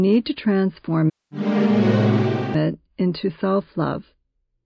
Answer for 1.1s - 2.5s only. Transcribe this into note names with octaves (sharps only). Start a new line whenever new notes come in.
D3 G3 G#3 A#3
A2 C3 G#3 F#4
G4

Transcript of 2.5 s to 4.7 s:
it into self-love.